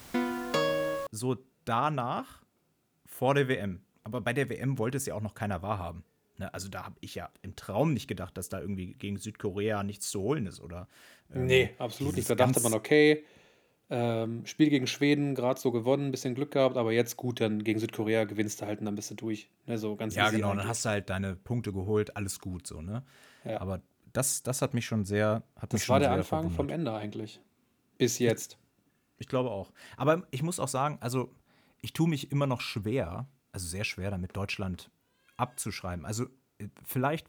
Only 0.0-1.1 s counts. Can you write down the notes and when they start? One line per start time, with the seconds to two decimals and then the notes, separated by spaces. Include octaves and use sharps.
0.14 B3 F4
0.54 D#3 C#5